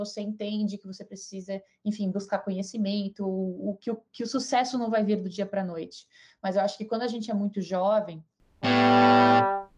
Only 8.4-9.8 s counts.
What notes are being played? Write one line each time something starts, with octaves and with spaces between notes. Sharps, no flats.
A2 G3 B3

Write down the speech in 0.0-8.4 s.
você entende que você precisa, enfim, buscar conhecimento, o, que, o, que o sucesso não vai vir do dia para a noite. Mas eu acho que quando a gente é muito jovem,